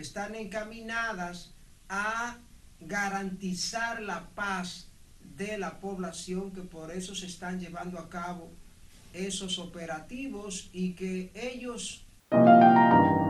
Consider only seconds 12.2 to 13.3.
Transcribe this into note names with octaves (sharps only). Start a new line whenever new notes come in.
C2 A#2 F3 D#5
F5
G5
A#5
A1 G2 D#3 A#5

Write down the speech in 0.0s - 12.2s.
están encaminadas a garantizar la paz de la población, que por eso se están llevando a cabo esos operativos y que ellos